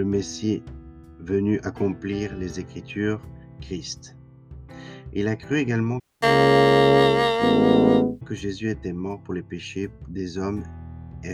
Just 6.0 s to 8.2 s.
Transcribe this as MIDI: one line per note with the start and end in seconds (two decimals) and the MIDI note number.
6.23 7.30 37
6.23 7.30 49
6.23 7.98 58
7.39 8.11 33
7.39 8.11 56
7.39 8.11 59